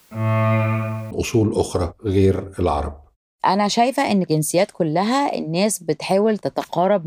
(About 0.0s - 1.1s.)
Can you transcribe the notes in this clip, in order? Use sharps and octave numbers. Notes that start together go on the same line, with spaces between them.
A2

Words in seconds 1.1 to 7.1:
أصول أخرى غير العرب؟ أنا شايفة إن الجنسيات كلها الناس بتحاول تتقارب